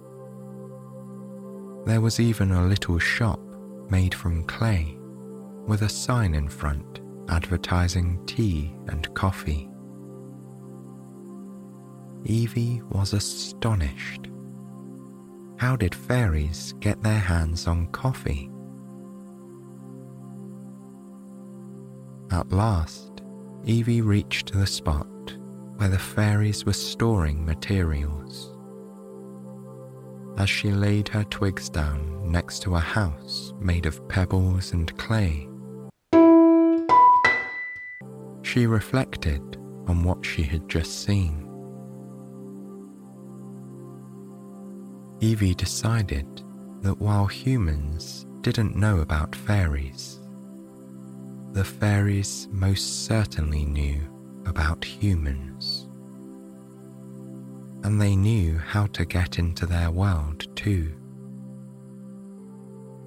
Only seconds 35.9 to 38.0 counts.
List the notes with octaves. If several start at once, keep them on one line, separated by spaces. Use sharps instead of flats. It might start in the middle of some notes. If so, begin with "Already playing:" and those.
E4
B5
B6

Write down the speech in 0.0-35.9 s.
There was even a little shop made from clay with a sign in front advertising tea and coffee. Evie was astonished. How did fairies get their hands on coffee? At last, Evie reached the spot where the fairies were storing materials as she laid her twigs down next to a house made of pebbles and clay,